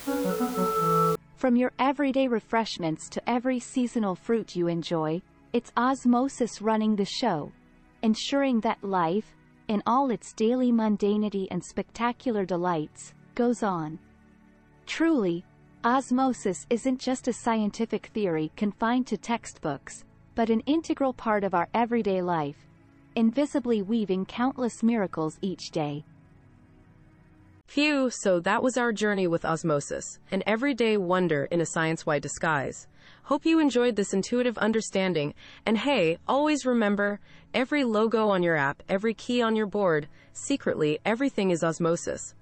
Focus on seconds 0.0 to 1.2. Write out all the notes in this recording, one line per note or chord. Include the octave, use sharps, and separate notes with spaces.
C#4 B4
F#3
A4
B3
A4
F#3
E3 A4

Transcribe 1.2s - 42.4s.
from your everyday refreshments to every seasonal fruit you enjoy, it's osmosis running the show, ensuring that life, in all its daily mundanity and spectacular delights, goes on. Truly, osmosis isn't just a scientific theory confined to textbooks, but an integral part of our everyday life, invisibly weaving countless miracles each day. Phew, so that was our journey with osmosis, an everyday wonder in a science-wide disguise. Hope you enjoyed this intuitive understanding, and hey, always remember, every logo on your app, every key on your board, secretly, everything is osmosis.